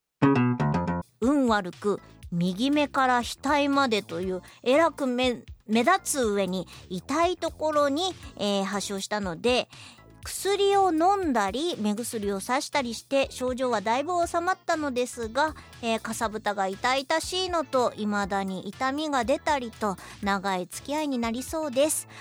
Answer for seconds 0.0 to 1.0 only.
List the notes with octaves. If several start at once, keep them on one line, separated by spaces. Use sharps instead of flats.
C#3
B2
D2
F2
F2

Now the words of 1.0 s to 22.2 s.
運悪く右目から額までというえらく目目立つ上に痛いところに、えー発症したので、薬を飲んだり、目薬をさしたりして、症状はだいぶ収まったのですが、えーかさぶたが痛々しいのと、未だに痛みが出たりと、長い付き合いになりそうです。